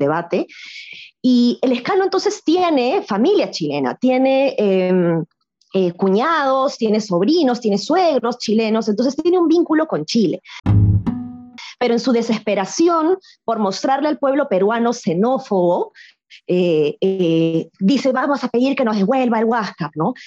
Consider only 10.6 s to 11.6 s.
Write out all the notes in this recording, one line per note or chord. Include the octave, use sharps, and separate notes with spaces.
G#1 F2
B3